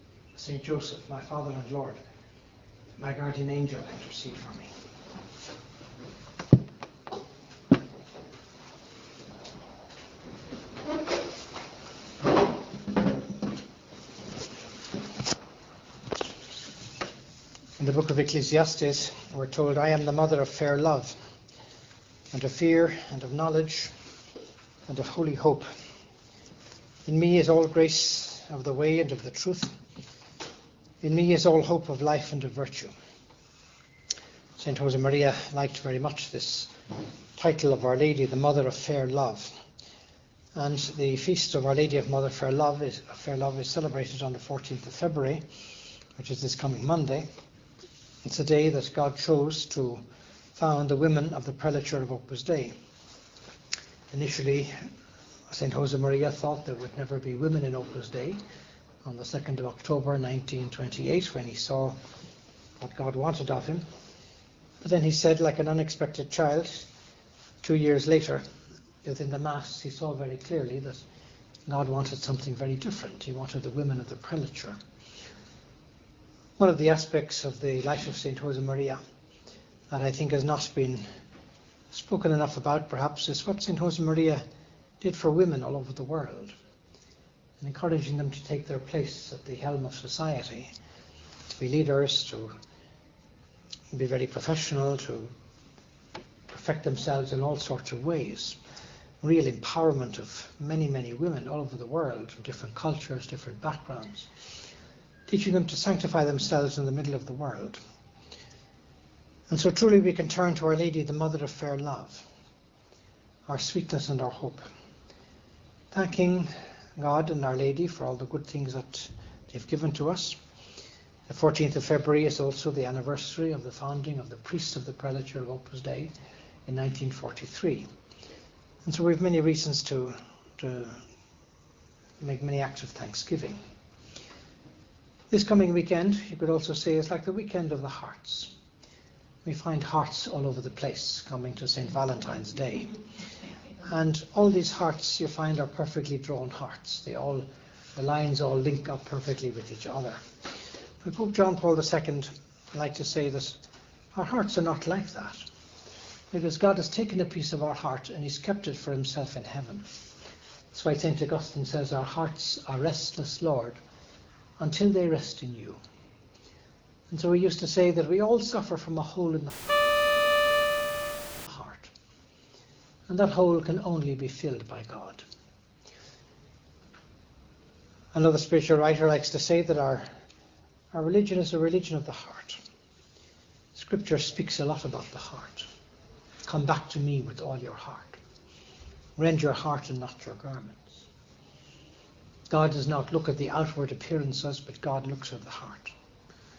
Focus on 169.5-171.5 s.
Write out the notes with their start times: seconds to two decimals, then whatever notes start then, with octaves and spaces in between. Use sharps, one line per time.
169.68 D5 D#6